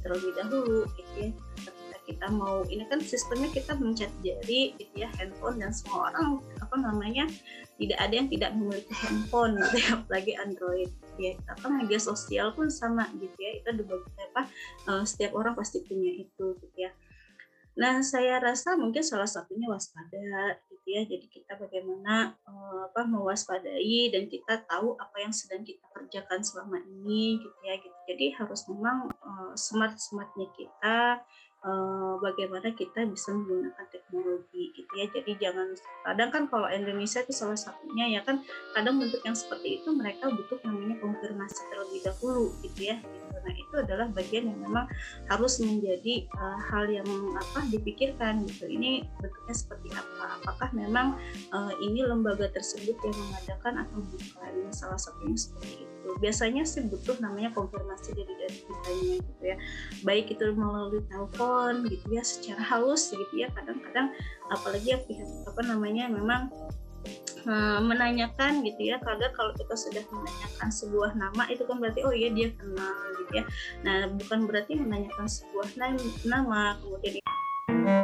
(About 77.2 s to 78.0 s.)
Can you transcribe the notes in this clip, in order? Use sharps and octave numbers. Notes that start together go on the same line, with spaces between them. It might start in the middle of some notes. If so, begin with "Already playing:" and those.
C#6
E3 A#3
G3 C5